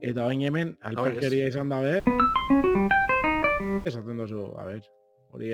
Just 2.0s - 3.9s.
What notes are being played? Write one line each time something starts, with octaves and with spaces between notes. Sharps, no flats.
B3
E6
C6
C#4
F#4
G3
G5
C5
D#4
D5
G3